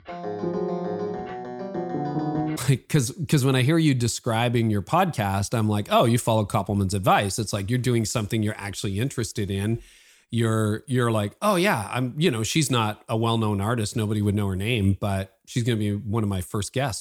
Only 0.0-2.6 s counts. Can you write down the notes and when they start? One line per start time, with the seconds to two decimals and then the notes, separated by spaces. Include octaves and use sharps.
0.09 F3
0.24 G#2
0.39 F3 G#3
0.54 F#3 G#3
0.69 F3
0.85 G#2
0.99 G#3
1.14 B2
1.29 B2
1.45 B2
1.59 G3
1.75 B2 F3
1.90 B2 D3
2.05 B3
2.15 D#3
2.19 B3
2.35 B2 D#3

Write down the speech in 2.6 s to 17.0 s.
Like, because because when I hear you describing your podcast, I'm like, oh, you follow Koppelman's advice. It's like you're doing something you're actually interested in. You're you're like, oh yeah, I'm. You know, she's not a well known artist. Nobody would know her name, but she's going to be one of my first guests